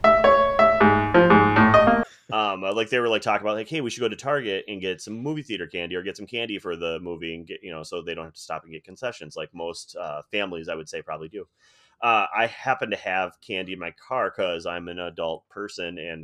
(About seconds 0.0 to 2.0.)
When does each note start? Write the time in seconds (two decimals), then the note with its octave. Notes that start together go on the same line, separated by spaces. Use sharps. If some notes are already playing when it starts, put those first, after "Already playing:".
0.04 E5
0.24 C#5
0.59 E5
0.80 G#2
1.14 F3
1.30 G#2
1.56 A2
1.74 D#5
1.87 A#3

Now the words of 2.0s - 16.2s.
um, uh, like they were like talking about like, hey, we should go to Target and get some movie theater candy or get some candy for the movie and get you know so they don't have to stop and get concessions like most uh, families I would say probably do. Uh, I happen to have candy in my car because I'm an adult person, and